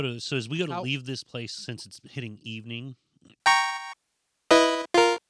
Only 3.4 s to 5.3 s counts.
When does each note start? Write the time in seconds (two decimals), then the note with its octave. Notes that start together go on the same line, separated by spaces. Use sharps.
3.46 G5 A#5 C#6
4.51 E4 B4 D#5
4.94 F4 A#4